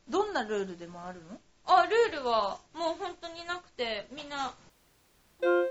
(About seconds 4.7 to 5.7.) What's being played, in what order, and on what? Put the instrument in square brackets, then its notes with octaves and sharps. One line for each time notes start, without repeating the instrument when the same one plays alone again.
[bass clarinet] F4 [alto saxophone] C5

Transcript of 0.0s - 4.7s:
どんなルールで回るの？あルールはもう本当になくてみんな